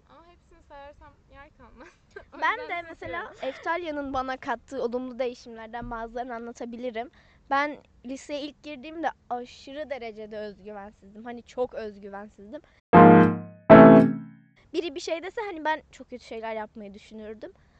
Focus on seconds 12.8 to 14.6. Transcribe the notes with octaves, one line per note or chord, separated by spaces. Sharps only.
G#2 F3 A#3
C3 E3 A3 C#4